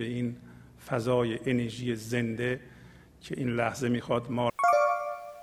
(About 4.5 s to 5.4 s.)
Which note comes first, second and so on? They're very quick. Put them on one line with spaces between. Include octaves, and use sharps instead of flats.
C#6 F5 D6 D5